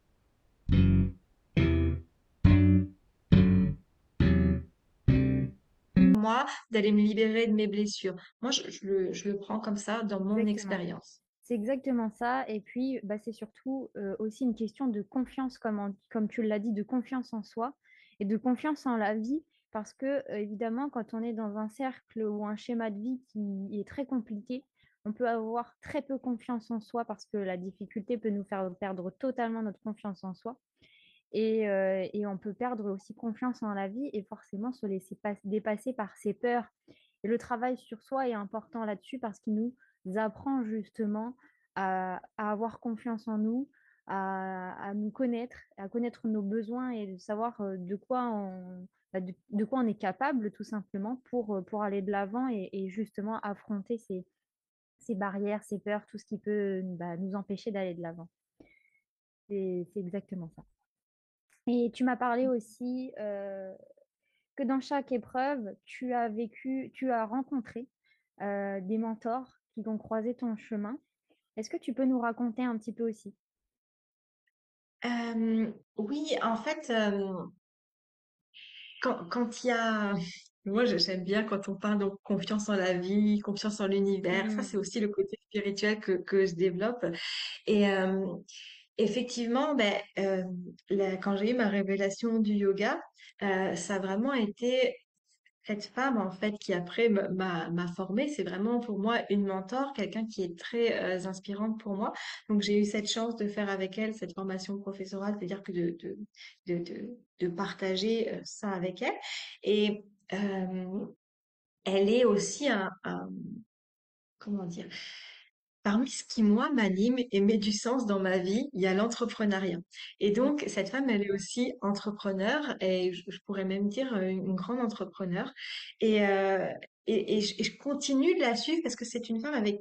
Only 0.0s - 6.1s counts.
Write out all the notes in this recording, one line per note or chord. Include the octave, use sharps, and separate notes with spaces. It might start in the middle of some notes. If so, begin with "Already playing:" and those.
F#1 F#2 E3
E2 C3 E3
F#2 F#3 B3 D4
G1 F#2 D3 F#3
E2 C3 F#3
D2 C3 G3
F#3 C4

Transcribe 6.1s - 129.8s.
moi, d'aller me libérer de mes blessures. Moi, je, je le, je le prends comme ça dans mon Exactement. expérience. C'est exactement ça. Et puis, bah, c'est surtout euh, aussi une question de confiance, comme, en- comme tu l'as dit, de confiance en soi et de confiance en la vie. Parce que, euh, évidemment, quand on est dans un cercle ou un schéma de vie qui est très compliqué, on peut avoir très peu confiance en soi parce que la difficulté peut nous faire perdre totalement notre confiance en soi. Et, euh, et on peut perdre aussi confiance en la vie et forcément se laisser pas- dépasser par ses peurs Et le travail sur soi est important là-dessus parce qu'il nous apprend justement à, avoir confiance en nous, à, à nous connaître, à connaître nos besoins et de savoir euh, de quoi on, bah, de quoi on est capable tout simplement pour, euh, pour aller de l'avant et, et justement affronter ces, ces barrières, ces peurs, tout ce qui peut bah, nous empêcher d'aller de l'avant. C'est exactement ça. Et tu m'as parlé aussi euh, que dans chaque épreuve, tu as vécu, tu as rencontré euh, des mentors qui ont croisé ton chemin. Est-ce que tu peux nous raconter un petit peu aussi? Euh, oui, en fait, quand, quand il y a... Moi, je- j'aime bien quand on parle de confiance en la vie, confiance en l'univers. Ça, Mm, c'est aussi le côté spirituel que, que je développe. Et euh, effectivement, ben, euh, la- quand j'ai eu ma révélation du yoga, euh, ça a vraiment été Cette femme, en fait, qui après m- m'a m'a formée, c'est vraiment pour moi une mentor, quelqu'un qui est très euh, inspirante pour moi. Donc j'ai eu cette chance de faire avec elle cette formation professorale, c'est-à-dire que de de de de, de partager euh, ça avec elle. Et euh, elle est aussi un, un comment dire Parmi ce qui, moi, m'anime et met du sens dans ma vie, il y a l'entrepreneuriat. Et mm, donc, cette femme, elle est aussi entrepreneur et je, je pourrais même dire une grande entrepreneur. Et, euh, et, et je, et je continue de la suivre parce que c'est une femme avec